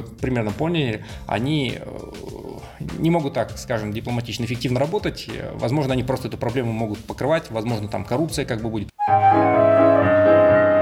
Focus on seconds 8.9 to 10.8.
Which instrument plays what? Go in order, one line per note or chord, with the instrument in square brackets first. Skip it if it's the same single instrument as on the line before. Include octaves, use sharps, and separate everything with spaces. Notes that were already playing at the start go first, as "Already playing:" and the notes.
[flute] G#5
[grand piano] G#2 [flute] G5
[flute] G5
[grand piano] E3 G#3 C#4 [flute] G#5
[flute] F#5
[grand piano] G#2 [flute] E5
[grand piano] E3 G#3 C#4
[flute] D5
[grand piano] G2 [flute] D#5
[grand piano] E3 G#3 C4
G2